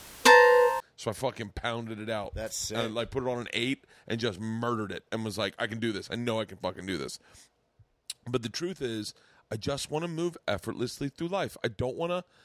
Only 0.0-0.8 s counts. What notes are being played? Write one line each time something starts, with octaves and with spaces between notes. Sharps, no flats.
B4 C5 A5 A#5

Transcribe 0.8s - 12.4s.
So I fucking pounded it out. That's sick. And I, like put it on an eight and just murdered it and was like, I can do this. I know I can fucking do this. But the truth is, I just want to move effortlessly through life. I don't want to.